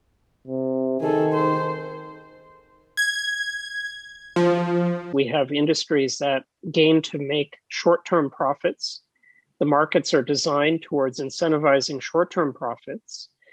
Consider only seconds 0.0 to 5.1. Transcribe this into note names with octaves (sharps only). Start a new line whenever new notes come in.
C3
D#3 G#4 A4
C5
G#6
F3